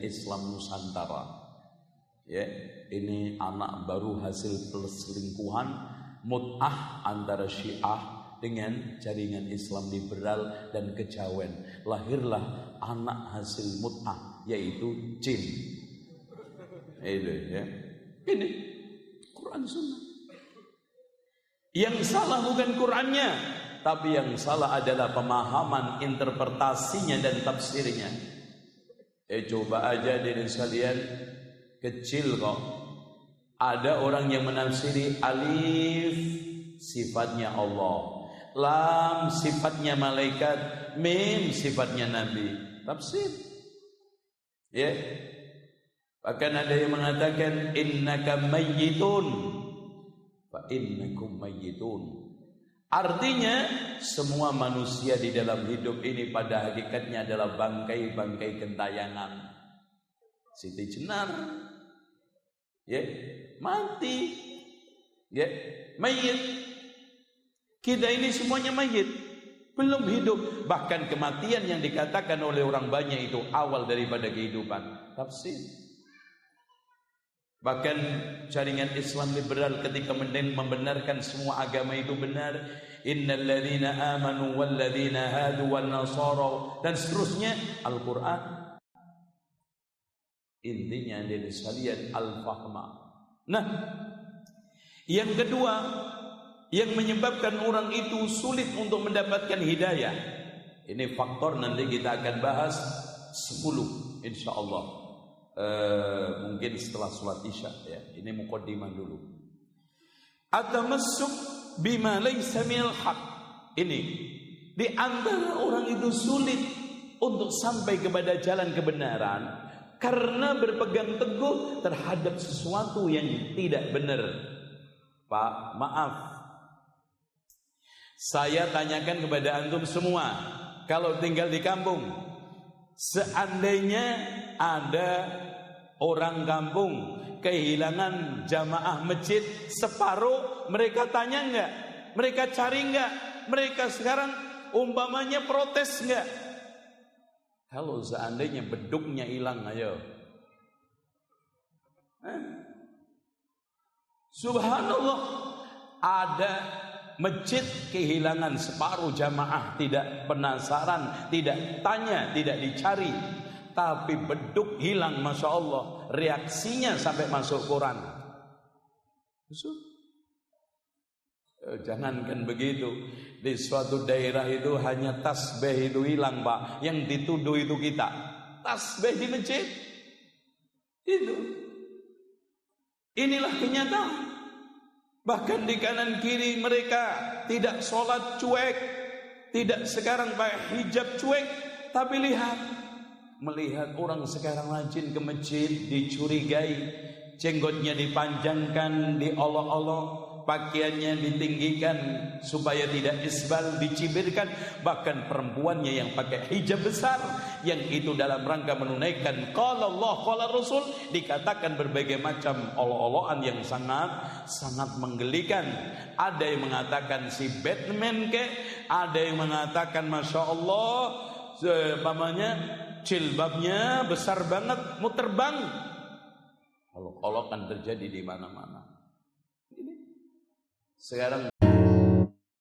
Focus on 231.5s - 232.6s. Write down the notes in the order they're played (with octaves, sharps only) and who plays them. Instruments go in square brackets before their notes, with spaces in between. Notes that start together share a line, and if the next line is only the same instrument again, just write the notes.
[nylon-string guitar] F#2 A2 F#3 A3 D#4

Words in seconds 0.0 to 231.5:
Islam Nusantara. Ya, ini anak baru hasil perselingkuhan mut'ah antara Syiah dengan jaringan Islam liberal dan kejawen. Lahirlah anak hasil mut'ah yaitu jin. Itu ya. Ini Quran Sunnah. Yang salah bukan Qurannya, tapi yang salah adalah pemahaman interpretasinya dan tafsirnya. Eh coba aja diri sekalian kecil kok. Ada orang yang menafsiri alif sifatnya Allah, lam sifatnya malaikat, mim sifatnya nabi. Tafsir. Ya. Bahkan ada yang mengatakan innaka mayyitun fa innakum mayyitun. Artinya semua manusia di dalam hidup ini pada hakikatnya adalah bangkai-bangkai gentayangan. Siti Jenar ya mati. Ya mayit. Kita ini semuanya mayit. Belum hidup. Bahkan kematian yang dikatakan oleh orang banyak itu awal daripada kehidupan. Tafsir. Bahkan jaringan Islam liberal ketika membenarkan semua agama itu benar. Innal ladzina amanu wal ladzina hadu wan nasara. Dan seterusnya Al-Qur'an. Intinya dari sekalian al-fahma. Nah, yang kedua yang menyebabkan orang itu sulit untuk mendapatkan hidayah. Ini faktor nanti kita akan bahas 10 insyaallah. Eh, mungkin setelah sholat isya ya. Ini mukaddimah dulu. Atamassuk bima laysa minal haq. Ini di antara orang itu sulit untuk sampai kepada jalan kebenaran karena berpegang teguh terhadap sesuatu yang tidak benar. Pak, maaf. Saya tanyakan kepada antum semua, kalau tinggal di kampung, seandainya ada orang kampung kehilangan jamaah masjid separuh mereka tanya enggak mereka cari enggak mereka sekarang umpamanya protes enggak kalau seandainya beduknya hilang ayo. Eh? subhanallah. Ada masjid kehilangan separuh jamaah. Tidak penasaran tidak tanya tidak dicari. Tapi beduk hilang Masya Allah. Reaksinya sampai masuk eh, jangankan begitu. Di suatu daerah itu hanya tasbih itu hilang pak. Yang dituduh itu kita. Tasbih di masjid. Itu. Inilah kenyataan. Bahkan di kanan kiri mereka tidak sholat cuek. Tidak sekarang pakai hijab cuek. Tapi lihat. Melihat orang sekarang rajin ke masjid dicurigai. Jenggotnya dipanjangkan diolok-olok pakaiannya ditinggikan supaya tidak isbal dicibirkan. Bahkan perempuannya yang pakai hijab besar yang itu dalam rangka menunaikan qala Allah qala Rasul dikatakan berbagai macam olok-olokan yang sangat sangat menggelikan. Ada yang mengatakan si Batman ke ada yang mengatakan Masya Allah pamannya jilbabnya besar banget mau terbang Kalau kan terjadi di mana-mana. Sekarang